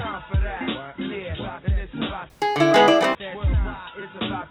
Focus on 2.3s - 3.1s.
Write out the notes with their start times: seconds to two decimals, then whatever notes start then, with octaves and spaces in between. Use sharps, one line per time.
2.42 G#4
2.56 D3 E4
2.74 G#3 B3 G#4
2.88 E4 D5
3.01 G3 B3 C4